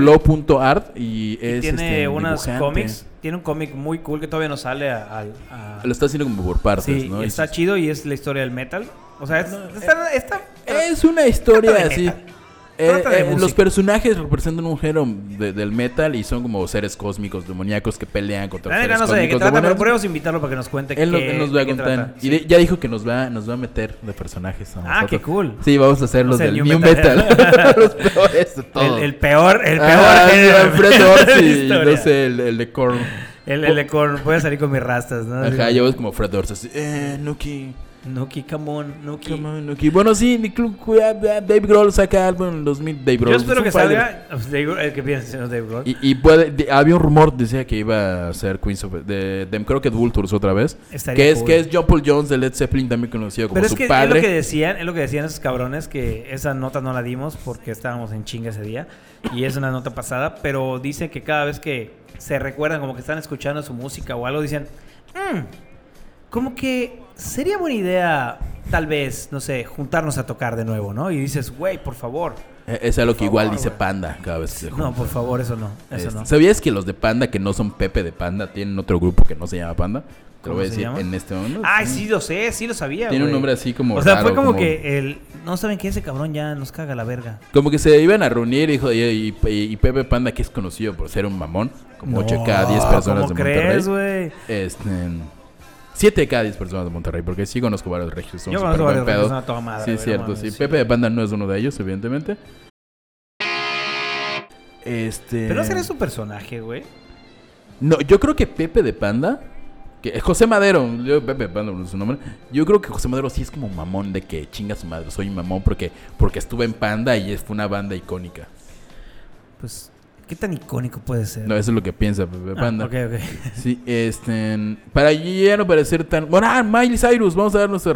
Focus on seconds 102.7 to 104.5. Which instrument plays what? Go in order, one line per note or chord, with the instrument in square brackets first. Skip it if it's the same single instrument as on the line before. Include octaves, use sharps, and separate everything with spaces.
[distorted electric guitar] G#3 F4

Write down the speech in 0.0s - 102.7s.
blow.art y Y es tiene este, dibujante. cómics. Tiene un cómic muy cool que todavía no sale al. a- Lo está haciendo como por partes, sí, ¿no? está Y- chido y es la historia del metal. O sea, es, está, está- Es una historia así. metal. Eh, eh, los personajes representan un género de- del metal y son como seres cósmicos demoníacos que pelean contra neta seres no sé de qué trata, pero podemos invitarlo para que nos cuente Él, qué- nos va a contar. Y Sí. de- ya dijo que nos va, nos va a meter de personajes a Ah, qué cool. Sí, vamos a hacer los O sea, el del new Metal. metal. los peores de El, todos. el peor, el peor Ah, de la y historia. no sé, el, el de Korn. El, el de Korn, voy a salir con mis rastas, ¿no? Ajá, yo ves como Fred Dorsey. así, Eh, Nuki. Nuki, come on, Nuki. Come on, Nuki. Bueno, sí, ah, ah, Dave Grohl saca álbum en el 2000. Dave Grohl. Yo espero que salga Dave Grohl, el que piensa señor Dave Grohl. Y, y puede, de- había un rumor, decía que iba a ser Queens of de Them Crooked Vultures otra vez. Estaría Que es, cool. que es John Paul Jones de Led Zeppelin, también conocido como Pero es su que padre. es lo que decían, es lo que decían esos cabrones que esa nota no la dimos porque estábamos en chinga ese día y es una nota pasada, pero dicen que cada vez que se recuerdan como que están escuchando su música o algo dicen, "Mm, como que sería buena idea tal vez, no sé, juntarnos a tocar de nuevo, ¿no? Y dices, "Güey, por favor." Eh, Es algo que igual dice. Panda cada vez que se No, juntan. por favor, eso no, eso Este, no. ¿Sabías que los de Panda, que no son Pepe de Panda, tienen otro grupo que no se llama Panda? Te lo ¿Cómo voy a decir llama? en este momento. Ay, sí lo sé, sí lo sabía. Tiene un nombre así como O sea, fue como, como- que el no saben que ese cabrón ya nos caga la verga. Como que se iban a reunir hijo, y, y- y Pepe Panda, que es conocido por ser un mamón, como 8 de cada 10 personas ¿cómo de crees, Monterrey. güey? Este, 7 de cada 10 personas de Monterrey, porque sí conozco varios regios. son Yo conozco varios regios, son a toda madre, Sí, es cierto, mames, sí. sí. Pepe de Panda no es uno de ellos, evidentemente.